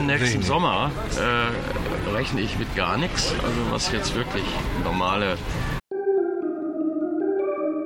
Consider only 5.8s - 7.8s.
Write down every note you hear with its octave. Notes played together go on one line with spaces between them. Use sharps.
G4
F4
D#4
D#4
D#4
F4
G4
D5
D#4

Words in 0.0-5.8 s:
nächsten wenig. Sommer äh, rechne ich mit gar nichts. Also was jetzt wirklich normale